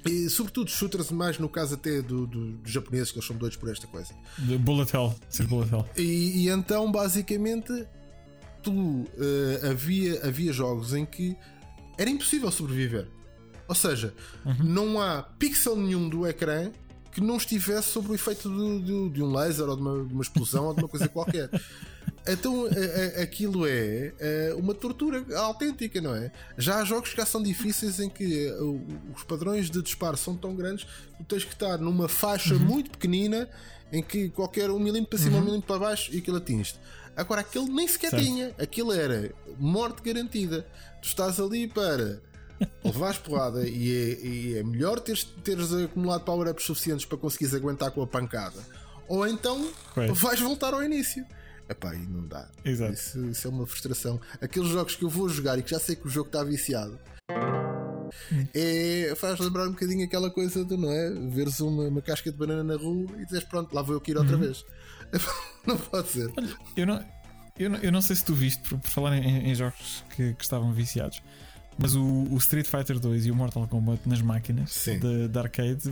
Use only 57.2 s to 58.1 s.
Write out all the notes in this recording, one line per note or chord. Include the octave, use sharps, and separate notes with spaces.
F3
A#2
C3
G2
D#3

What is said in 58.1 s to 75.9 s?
hum. é, faz lembrar um bocadinho aquela coisa de, não é? Veres uma, uma casca de banana na rua e dizes pronto, lá vou eu que ir outra uhum. vez. não pode ser. Olha, eu não, eu não, eu não sei se tu viste, por, por falar em, em jogos que, que estavam viciados. Mas o, o, Street Fighter 2 e o Mortal Kombat nas máquinas de, de, arcade